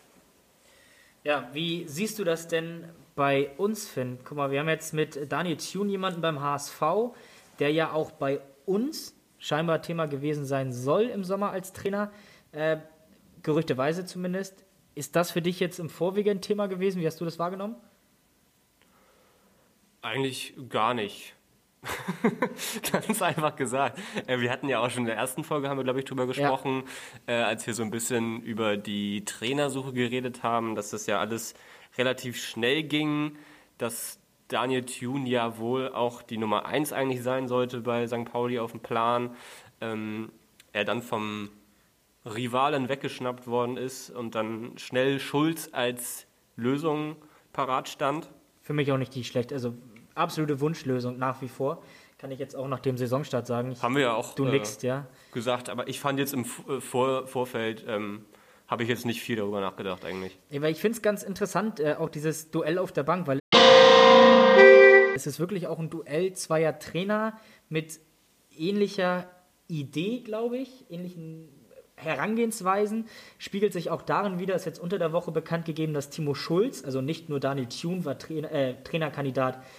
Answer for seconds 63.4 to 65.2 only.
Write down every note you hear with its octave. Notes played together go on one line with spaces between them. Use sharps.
A#3 B4 C5
G4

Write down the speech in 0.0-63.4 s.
Ja, wie siehst du das denn bei uns, Finn? Guck mal, wir haben jetzt mit Daniel Thune jemanden beim HSV, der ja auch bei uns scheinbar Thema gewesen sein soll im Sommer als Trainer, äh, gerüchteweise zumindest. Ist das für dich jetzt im Vorwege ein Thema gewesen? Wie hast du das wahrgenommen? Eigentlich gar nicht. Ganz einfach gesagt. Äh, wir hatten ja auch schon in der ersten Folge, haben wir, glaube ich, drüber gesprochen, ja. äh, als wir so ein bisschen über die Trainersuche geredet haben, dass das ja alles relativ schnell ging, dass Daniel Thune ja wohl auch die Nummer 1 eigentlich sein sollte bei St. Pauli auf dem Plan. Ähm, er dann vom Rivalen weggeschnappt worden ist und dann schnell Schulz als Lösung parat stand. Für mich auch nicht die schlechte, also absolute Wunschlösung nach wie vor. Kann ich jetzt auch nach dem Saisonstart sagen. Ich, Haben wir ja auch du äh, ja. gesagt, aber ich fand jetzt im äh, Vor Vorfeld, ähm, habe ich jetzt nicht viel darüber nachgedacht eigentlich. Ja, weil ich finde es ganz interessant, äh, auch dieses Duell auf der Bank, weil